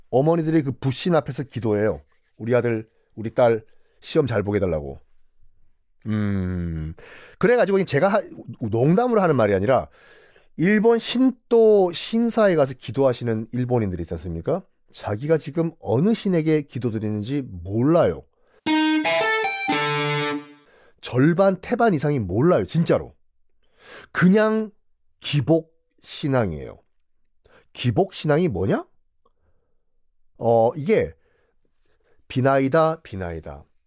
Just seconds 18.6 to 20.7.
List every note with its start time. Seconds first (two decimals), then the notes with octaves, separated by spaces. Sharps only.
18.67 D#4
19.05 E5 G#5
19.21 A4
19.44 G5
19.69 D4 A4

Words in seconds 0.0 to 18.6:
어머니들이 그 붓신 앞에서 기도해요. 우리 아들, 우리 딸 시험 잘 보게 해달라고. 음. 그래가지고 제가 하- 농담으로 하는 말이 아니라 일본 신도 신사에 가서 기도하시는 일본인들 있지 않습니까? 자기가 지금 어느 신에게 기도드리는지 몰라요.